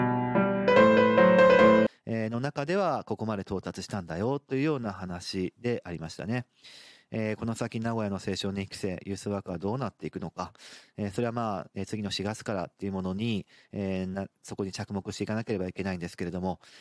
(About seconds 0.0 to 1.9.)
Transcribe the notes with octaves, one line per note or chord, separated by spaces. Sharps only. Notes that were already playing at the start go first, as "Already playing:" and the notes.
Already playing: B2 G3
G3
B4
A2 C5
B4
F#3 C5
C5
B4
A2 C5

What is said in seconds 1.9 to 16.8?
えの中ではここまで到達したんだよというような話でありましたね。えー、この先名古屋の青少年育成、ユースワークはどうなっていくのか、えー、それはまあ、えー、次の4月からっていうものに、え、な、そこに着目していかなければいけないんですけれども、